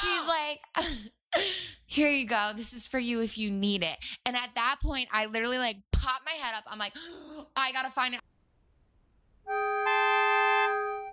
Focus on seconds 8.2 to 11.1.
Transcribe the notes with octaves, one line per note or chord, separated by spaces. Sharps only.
G#4 G5
A5 C6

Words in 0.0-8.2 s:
she's like, here you go. This is for you if you need it. And at that point, I literally like popped my head up. I'm like, I gotta find it.